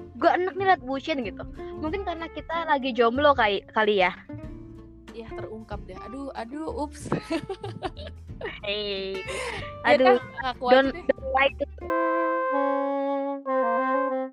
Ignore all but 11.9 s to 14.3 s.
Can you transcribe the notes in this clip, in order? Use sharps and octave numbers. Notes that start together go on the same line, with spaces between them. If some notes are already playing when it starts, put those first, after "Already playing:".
Already playing: E4 C5
C#4
C4 C5
A#3
C4
C#4
C4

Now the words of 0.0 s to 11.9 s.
gue enak nih liat bucin gitu. Mungkin karena kita lagi jomblo kali kali ya. Ya terungkap deh. Aduh aduh ups. Hey. Ya aduh aja don't, deh. don't to